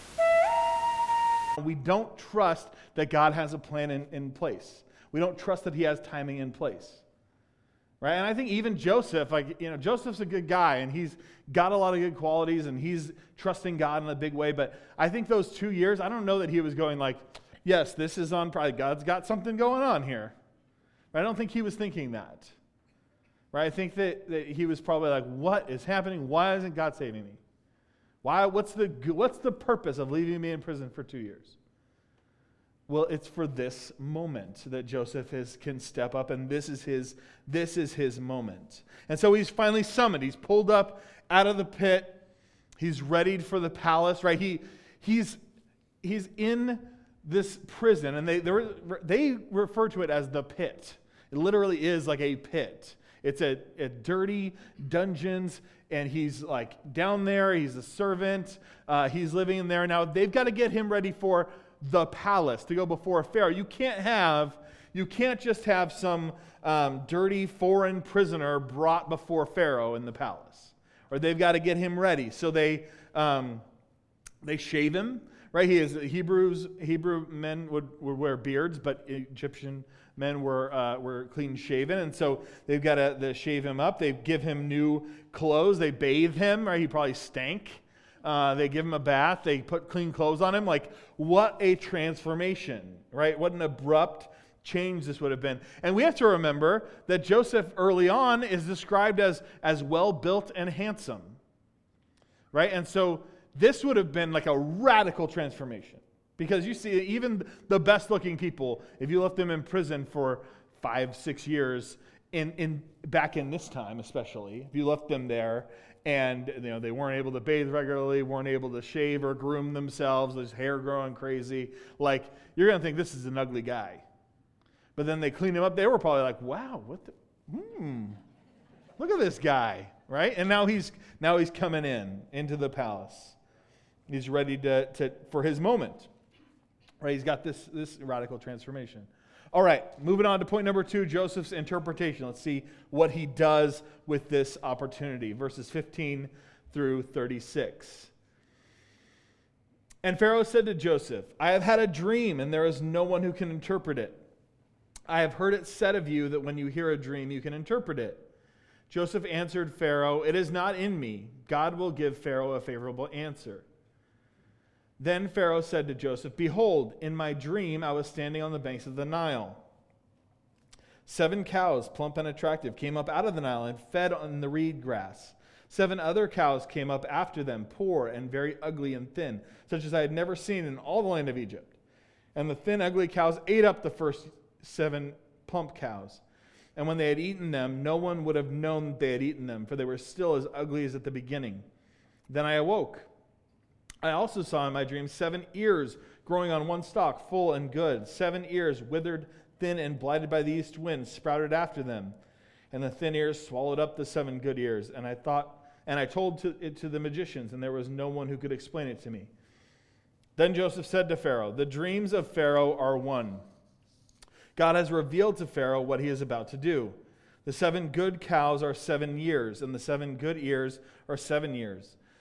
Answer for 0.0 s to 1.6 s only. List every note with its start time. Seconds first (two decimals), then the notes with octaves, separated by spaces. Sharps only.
0.18 E5
0.47 A#5
1.08 A#5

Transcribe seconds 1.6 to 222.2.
And we don't trust that God has a plan in, in place. We don't trust that He has timing in place. Right? And I think even Joseph, like, you know, Joseph's a good guy and he's got a lot of good qualities and he's trusting God in a big way. But I think those two years, I don't know that he was going like, yes, this is on probably God's got something going on here. But I don't think he was thinking that. Right? I think that, that he was probably like, what is happening? Why isn't God saving me? Why, what's, the, what's the purpose of leaving me in prison for two years? Well, it's for this moment that Joseph is, can step up, and this is his this is his moment. And so he's finally summoned. He's pulled up out of the pit. He's readied for the palace. Right? He he's he's in this prison, and they they refer to it as the pit. It literally is like a pit. It's a, a dirty dungeons, and he's like down there. He's a servant. Uh, he's living in there now. They've got to get him ready for the palace, to go before a Pharaoh. You can't have, you can't just have some um, dirty foreign prisoner brought before Pharaoh in the palace. Or they've got to get him ready. So they, um, they shave him, right? He is, Hebrews, Hebrew men would, would wear beards, but Egyptian men were, uh, were clean shaven. And so they've got to shave him up. They give him new clothes. They bathe him, right? He probably stank. Uh, they give him a bath. They put clean clothes on him. Like, what a transformation, right? What an abrupt change this would have been. And we have to remember that Joseph early on is described as, as well built and handsome, right? And so this would have been like a radical transformation. Because you see, even the best looking people, if you left them in prison for five, six years, in, in, back in this time especially, if you left them there and you know they weren't able to bathe regularly, weren't able to shave or groom themselves, there's hair growing crazy. Like you're gonna think this is an ugly guy, but then they cleaned him up. They were probably like, "Wow, what the? Hmm, look at this guy, right?" And now he's now he's coming in into the palace. He's ready to, to for his moment, right? He's got this this radical transformation. All right, moving on to point number two Joseph's interpretation. Let's see what he does with this opportunity. Verses 15 through 36. And Pharaoh said to Joseph, I have had a dream, and there is no one who can interpret it. I have heard it said of you that when you hear a dream, you can interpret it. Joseph answered Pharaoh, It is not in me. God will give Pharaoh a favorable answer. Then Pharaoh said to Joseph, Behold, in my dream I was standing on the banks of the Nile. Seven cows, plump and attractive, came up out of the Nile and fed on the reed grass. Seven other cows came up after them, poor and very ugly and thin, such as I had never seen in all the land of Egypt. And the thin, ugly cows ate up the first seven plump cows. And when they had eaten them, no one would have known that they had eaten them, for they were still as ugly as at the beginning. Then I awoke. I also saw in my dream seven ears growing on one stalk, full and good. Seven ears, withered, thin, and blighted by the east wind, sprouted after them. And the thin ears swallowed up the seven good ears. And I thought, and I told to, it to the magicians, and there was no one who could explain it to me. Then Joseph said to Pharaoh, The dreams of Pharaoh are one. God has revealed to Pharaoh what he is about to do. The seven good cows are seven years, and the seven good ears are seven years.